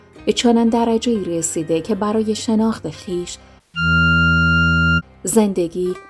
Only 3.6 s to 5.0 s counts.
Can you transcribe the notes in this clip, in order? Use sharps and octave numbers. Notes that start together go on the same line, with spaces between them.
E2 F6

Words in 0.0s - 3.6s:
به چنان درجه رسیده که برای شناخت خیش